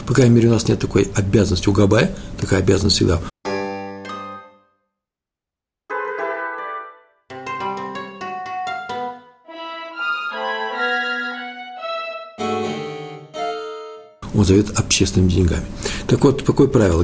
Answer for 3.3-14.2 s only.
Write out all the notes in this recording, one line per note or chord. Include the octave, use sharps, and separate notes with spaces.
G2 G4 G#5
C5 D#6
G#4 A4 B4 C5
A#4 B4
E4 G4 A4 B4
D5
C3
C5
G3
C4
C#5
F#4
F#4
F5
B3
E4 E5 B5
D#6 F6
A3 C5 G5 B5 G#6
B3 F6 G#6 A#6 B6
F#5
E5 E6
G#2 A3 D4 E4 F#4 G#5
D3 D#3 G4 C#5
D#4 A4 F5